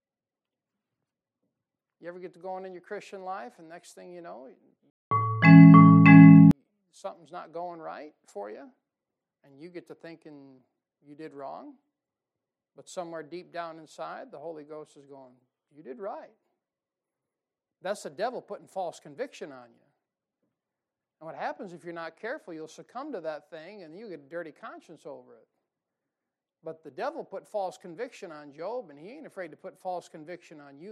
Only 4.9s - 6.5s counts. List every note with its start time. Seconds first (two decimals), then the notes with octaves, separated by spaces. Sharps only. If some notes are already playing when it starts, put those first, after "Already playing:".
5.11 A2
5.42 E3 G#3 C#4
5.74 A2
6.06 E3 G#3 C#4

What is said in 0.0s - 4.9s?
You ever get to going in your Christian life, and next thing you know,